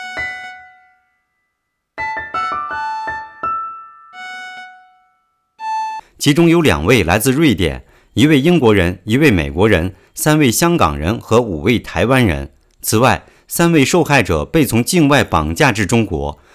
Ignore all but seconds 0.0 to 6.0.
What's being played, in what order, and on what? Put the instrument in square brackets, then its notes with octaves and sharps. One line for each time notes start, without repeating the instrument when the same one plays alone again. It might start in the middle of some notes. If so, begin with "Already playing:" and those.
Already playing: [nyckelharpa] F#5
[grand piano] B6
[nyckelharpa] A5 [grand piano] B6
[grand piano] A6
[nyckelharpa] F#5 [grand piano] E6
[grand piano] D6
[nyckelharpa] A5 [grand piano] F#6
[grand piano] A6
E6
[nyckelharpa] F#5
A5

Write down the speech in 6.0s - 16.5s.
其中有两位来自瑞典，一位英国人，一位美国人，三位香港人和五位台湾人。此外，三位受害者被从境外绑架至中国，